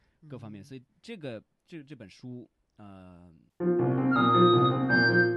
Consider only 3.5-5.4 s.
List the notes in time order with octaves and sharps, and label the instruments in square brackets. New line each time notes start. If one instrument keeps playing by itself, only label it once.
[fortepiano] F3
C2
C4
[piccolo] F6
[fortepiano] A#2 [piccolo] D#6
[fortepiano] F3
C2
C4
[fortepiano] A#2 [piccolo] G6
[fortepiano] F3